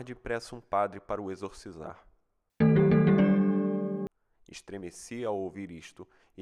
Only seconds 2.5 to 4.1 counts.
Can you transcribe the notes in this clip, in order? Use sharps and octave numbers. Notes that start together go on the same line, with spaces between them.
D#3 A3 A4
F#3 G3 G4
D#3 A3 A4
G3 A3 G4
D4 D5